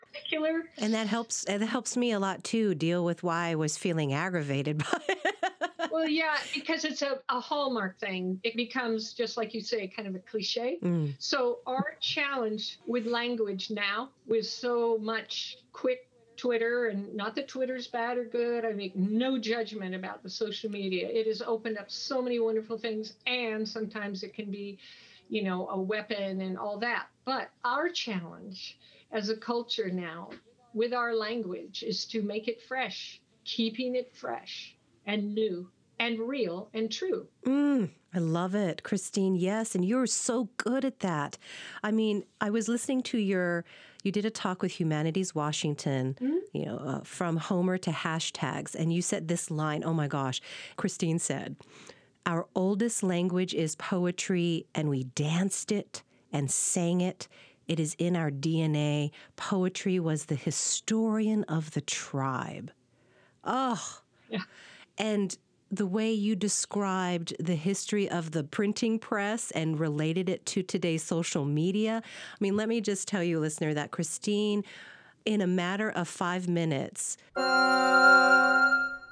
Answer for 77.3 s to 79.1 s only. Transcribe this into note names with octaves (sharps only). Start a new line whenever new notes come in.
F#3 C4 C5 F6